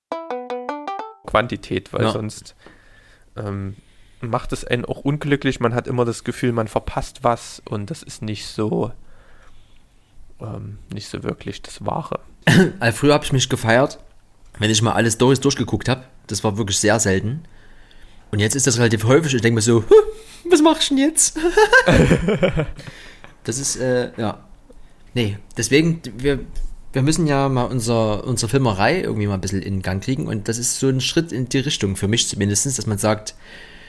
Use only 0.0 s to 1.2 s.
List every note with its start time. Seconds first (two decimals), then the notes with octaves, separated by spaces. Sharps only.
0.12 E4
0.30 B3
0.50 B3
0.69 D4
0.87 G4
0.99 A4